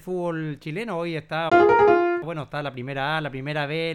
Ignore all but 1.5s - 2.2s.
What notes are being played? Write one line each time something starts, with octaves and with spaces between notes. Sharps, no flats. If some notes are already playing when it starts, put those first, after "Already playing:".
F4
G#4
A#4
G#4
F4